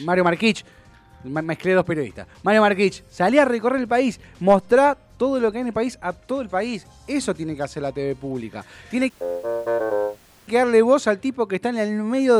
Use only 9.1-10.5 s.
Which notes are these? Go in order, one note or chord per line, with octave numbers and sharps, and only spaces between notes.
F2
A#2
A#2
A2
G#2